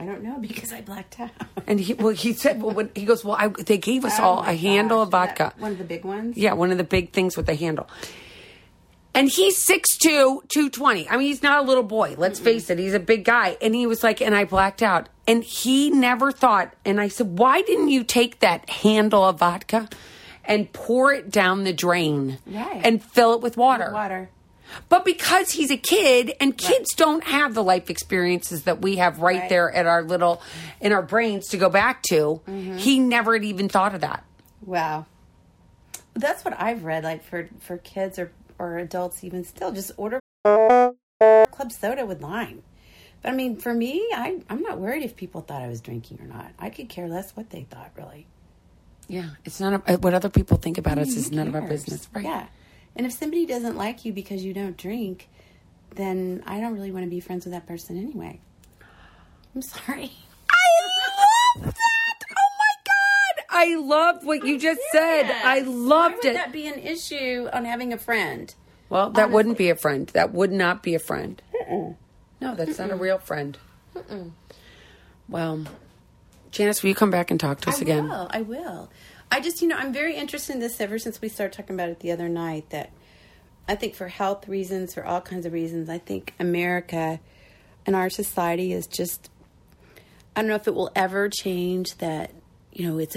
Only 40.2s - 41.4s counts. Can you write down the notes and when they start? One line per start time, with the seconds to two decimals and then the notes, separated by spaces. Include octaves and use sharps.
40.45 G#3
40.57 A3
40.69 B3
41.21 A3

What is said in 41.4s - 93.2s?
club soda with lime. But I mean, for me, I I'm not worried if people thought I was drinking or not. I could care less what they thought, really. Yeah, it's none of what other people think about us is none of our business, right? Yeah. And if somebody doesn't like you because you don't drink, then I don't really want to be friends with that person anyway. I'm sorry. I love that. Oh my god, I loved what you just said. I loved it. that be an issue on having a friend? well, that wouldn't be a friend. That would not be a friend. No, that's not a real friend. Well, Janice, will you come back and talk to us I again? will. I will. I just, you know, I'm very interested in this ever since we started talking about it the other night. That I think for health reasons, for all kinds of reasons, I think America and our society is just. I don't know if it will ever change that. You know, it's